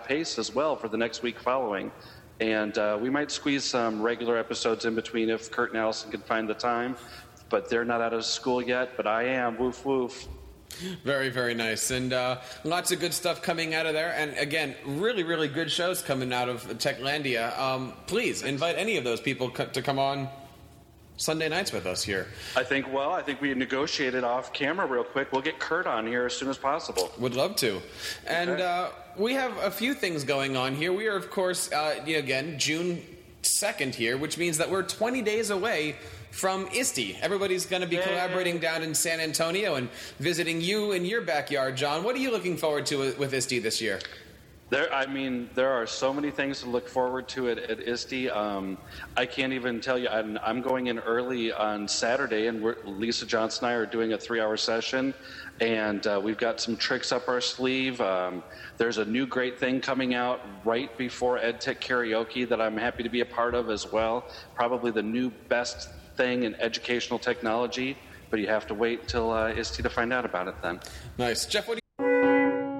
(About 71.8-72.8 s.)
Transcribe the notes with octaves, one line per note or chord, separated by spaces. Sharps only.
C#4 B4
C#4
C#4